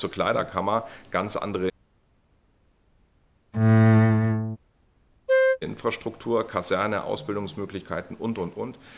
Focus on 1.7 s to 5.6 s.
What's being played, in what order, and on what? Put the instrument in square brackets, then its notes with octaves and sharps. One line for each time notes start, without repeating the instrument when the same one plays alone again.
[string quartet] A2
[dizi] C5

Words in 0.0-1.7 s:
zur Kleiderkammer ganz andere